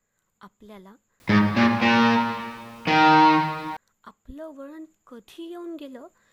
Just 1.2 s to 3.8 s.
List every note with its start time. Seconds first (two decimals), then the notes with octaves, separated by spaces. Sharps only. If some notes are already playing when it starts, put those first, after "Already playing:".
1.29 G#2
1.56 A#2
1.82 A#2
2.87 D#3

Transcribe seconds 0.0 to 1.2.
आपल्याला